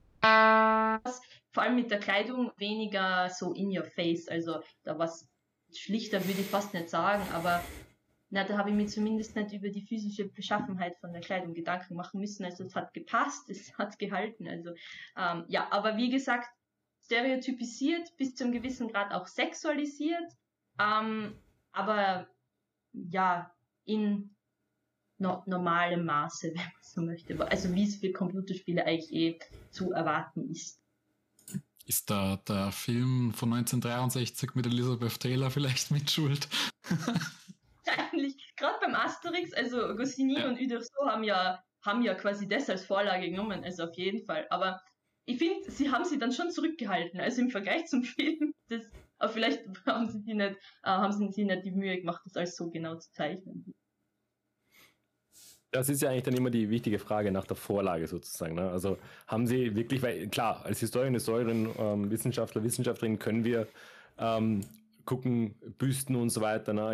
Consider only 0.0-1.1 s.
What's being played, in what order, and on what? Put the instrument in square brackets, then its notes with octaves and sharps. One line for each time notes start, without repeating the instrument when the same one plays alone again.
[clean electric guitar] A3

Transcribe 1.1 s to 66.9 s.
es vor allem mit der Kleidung weniger so in your face. Also da war es schlichter, würde ich fast nicht sagen, aber na, da habe ich mir zumindest nicht über die physische Beschaffenheit von der Kleidung Gedanken machen müssen. Also es hat gepasst, es hat gehalten. Also ähm, ja, aber wie gesagt, stereotypisiert, bis zum gewissen Grad auch sexualisiert, ähm, aber ja, in no normalem Maße, wenn man so möchte. Also wie es für Computerspiele eigentlich eh zu erwarten ist. Ist da der Film von 1963 mit Elizabeth Taylor vielleicht mit Schuld? Eigentlich, gerade beim Asterix, also Goscinny ja. und Uderso haben ja, haben ja quasi das als Vorlage genommen, also auf jeden Fall. Aber ich finde, sie haben sie dann schon zurückgehalten. Also im Vergleich zum Film, das, aber vielleicht haben sie, die nicht, äh, haben sie sich nicht die Mühe gemacht, das alles so genau zu zeichnen. Das ist ja eigentlich dann immer die wichtige Frage nach der Vorlage sozusagen. Ne? Also haben Sie wirklich, weil klar, als Historikerin, Historikerin, ähm, Wissenschaftler, Wissenschaftlerin können wir ähm, gucken, Büsten und so weiter. Ne?